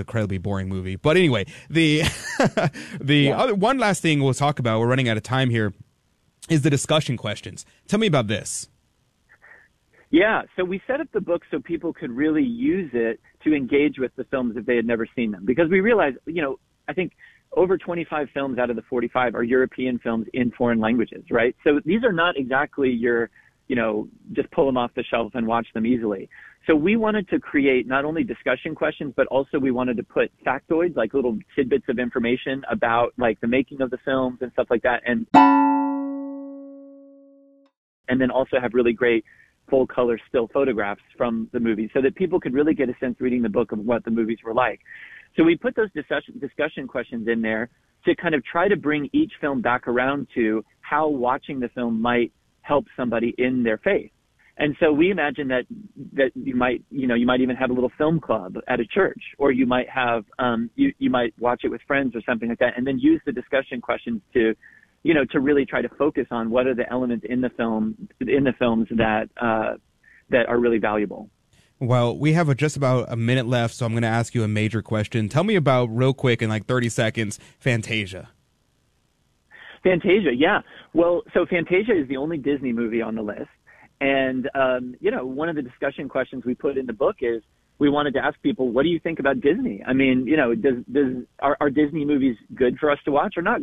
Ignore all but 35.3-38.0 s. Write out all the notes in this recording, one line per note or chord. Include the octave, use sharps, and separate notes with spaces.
C#4 F#5 A5 B5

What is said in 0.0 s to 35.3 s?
incredibly boring movie. But anyway, the the yeah. other, one last thing we'll talk about. We're running out of time here. Is the discussion questions? Tell me about this. Yeah, so we set up the book so people could really use it to engage with the films if they had never seen them. Because we realized, you know, I think over 25 films out of the 45 are European films in foreign languages, right? So these are not exactly your, you know, just pull them off the shelf and watch them easily. So we wanted to create not only discussion questions, but also we wanted to put factoids, like little tidbits of information about like the making of the films and stuff like that. And,